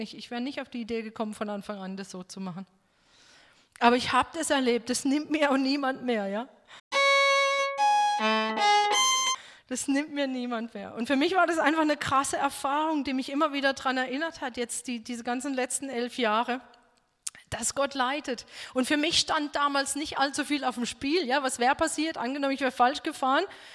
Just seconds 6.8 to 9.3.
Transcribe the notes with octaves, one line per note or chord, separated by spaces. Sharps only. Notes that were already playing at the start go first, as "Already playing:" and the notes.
C#5
G#5
A3
G#4
C6